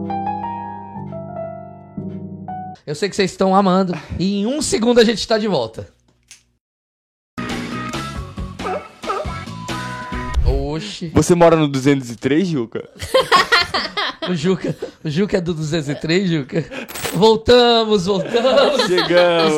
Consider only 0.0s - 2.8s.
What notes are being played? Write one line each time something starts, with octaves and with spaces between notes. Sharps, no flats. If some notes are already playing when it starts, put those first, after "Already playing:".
Already playing: G2 E3
G5
G#5
A#5
G2 D3 F3 A5
E5
F5
E5
F5
G2 D#3 F#3
F#5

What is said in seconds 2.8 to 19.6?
Eu sei que vocês estão amando. E em um segundo a gente tá de volta. Oxi. Você mora no 203, Juca? O Juca, o Juca é do 203, Juca. Voltamos, voltamos. Chegamos.